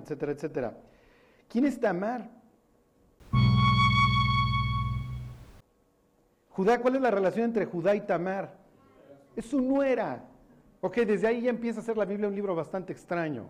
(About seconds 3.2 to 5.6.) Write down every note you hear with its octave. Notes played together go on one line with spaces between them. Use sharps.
B1 G#2 C#6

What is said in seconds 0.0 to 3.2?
etcétera, etcétera. ¿Quién es Tamar?